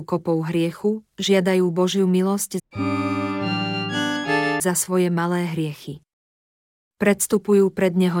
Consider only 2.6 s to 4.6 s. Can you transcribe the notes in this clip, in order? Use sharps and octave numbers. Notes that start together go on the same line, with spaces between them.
G#2 G3 C#4 D4 D#6 D7
A2 E3 F#3 G4 F6
B3 D4 F#6 G#6
D#3 D4 G#4 A4 F5 A6